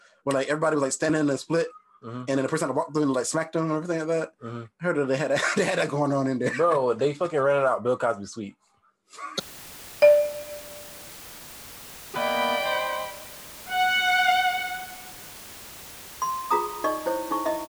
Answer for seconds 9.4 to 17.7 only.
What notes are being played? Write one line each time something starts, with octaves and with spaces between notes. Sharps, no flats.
D5
A#3 B3 B4 D5 D#5 G5 B5
C5
F#5
C6
F4 G#4 A#5 D#6
D#4 D5 D#5 C#6
E4 C5 C#5
D#4 E4 C#6
E4 D#5 E5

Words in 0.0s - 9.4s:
where like everybody was like standing in a split. Mhm. And then the person that walked through and like smacked them and everything like that. Mhm. I heard that they had that, they had that going on in there. Bro, they fucking rented out Bill Cosby suite.